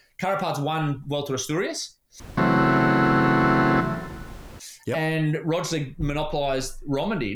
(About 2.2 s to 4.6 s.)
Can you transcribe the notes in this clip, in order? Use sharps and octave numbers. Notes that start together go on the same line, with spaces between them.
C#3 E3 F#3 A3 C4